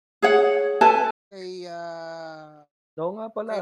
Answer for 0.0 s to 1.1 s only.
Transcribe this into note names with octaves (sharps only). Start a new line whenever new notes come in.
G#4 C#5 F#5
A4 B4 G#5 A5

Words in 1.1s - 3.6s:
kay ah, Oo nga kay pala.